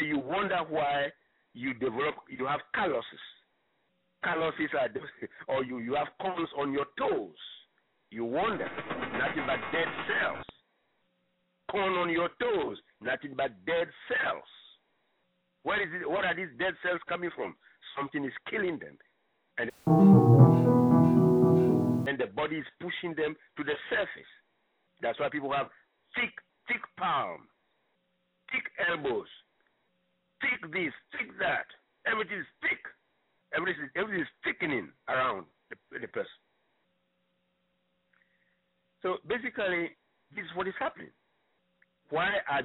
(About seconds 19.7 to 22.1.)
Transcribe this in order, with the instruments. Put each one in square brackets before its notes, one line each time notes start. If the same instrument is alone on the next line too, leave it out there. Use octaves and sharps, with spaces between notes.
[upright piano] D#3 [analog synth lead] E3
[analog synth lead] G3
[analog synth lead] B2 [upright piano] D#3
[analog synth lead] A#2
C#3
[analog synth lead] B2 [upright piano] E3
[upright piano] B3
E3
E3
E3
G#2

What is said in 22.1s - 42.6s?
then the body is pushing them to the surface. That's why people have thick, thick palm, thick elbows, thick this, thick that. Everything is thick. Everything is, everything is thickening around the, the person. So basically, this is what is happening. Why are